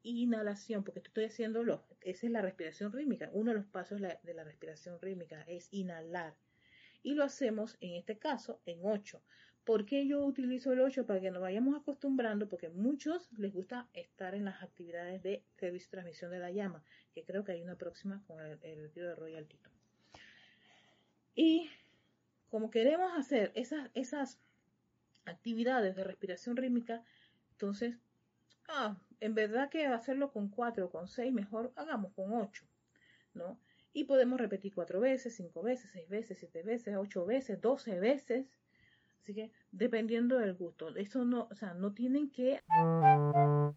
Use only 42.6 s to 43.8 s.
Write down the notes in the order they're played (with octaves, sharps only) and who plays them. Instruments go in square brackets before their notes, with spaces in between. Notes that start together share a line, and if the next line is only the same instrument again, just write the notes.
[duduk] E3 [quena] A5
[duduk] D3 [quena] G5
[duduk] D3 [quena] F5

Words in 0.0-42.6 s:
inhalación? Porque estoy haciéndolo, esa es la respiración rítmica, uno de los pasos de la respiración rítmica es inhalar. Y lo hacemos, en este caso, en ocho. ¿Por qué yo utilizo el 8? Para que nos vayamos acostumbrando, porque muchos les gusta estar en las actividades de servicio y transmisión de la llama, que creo que hay una próxima con el, retiro de Royal Tito. Y como queremos hacer esas, esas actividades de respiración rítmica, entonces, ah, en verdad que hacerlo con 4 o con 6, mejor hagamos con 8, ¿no? Y podemos repetir 4 veces, 5 veces, 6 veces, 7 veces, 8 veces, 12 veces, Así que dependiendo del gusto, eso no, o sea, no tienen que